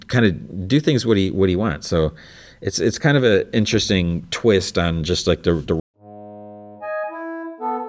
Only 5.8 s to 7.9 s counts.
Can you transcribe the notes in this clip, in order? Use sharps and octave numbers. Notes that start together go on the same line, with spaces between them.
G#2
D#5 G#5
E4
B3 A4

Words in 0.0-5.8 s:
kind of do things what he what he wants. So it's it's kind of an interesting twist on just like the, the